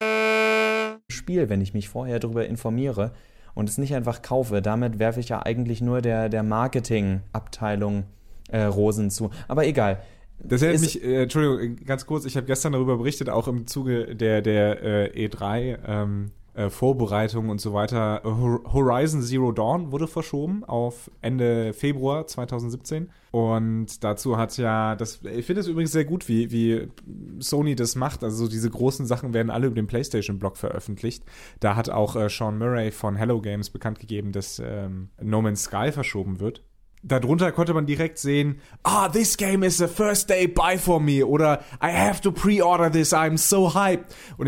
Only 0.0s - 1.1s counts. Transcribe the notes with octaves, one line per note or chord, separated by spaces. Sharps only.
A3